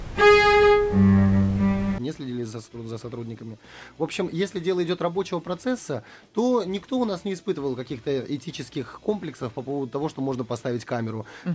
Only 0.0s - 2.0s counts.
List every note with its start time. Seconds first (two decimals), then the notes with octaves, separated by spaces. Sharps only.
0.20 G#4
0.92 G2
1.57 G3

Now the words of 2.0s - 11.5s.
не следили за, за сотрудниками. В общем, если дело идет рабочего процесса, то никто у нас не испытывал каких-то этических комплексов по поводу того, что можно поставить камеру uh-huh.